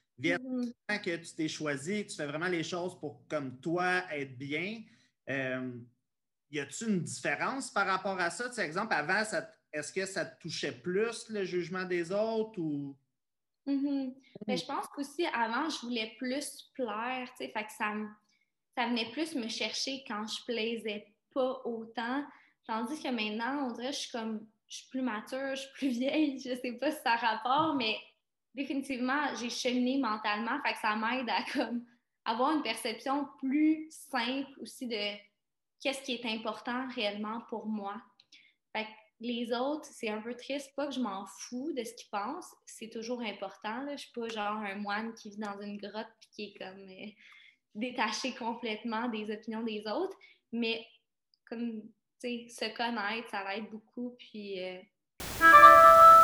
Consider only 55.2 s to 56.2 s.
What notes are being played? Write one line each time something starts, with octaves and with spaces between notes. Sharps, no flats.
E4
D5
E5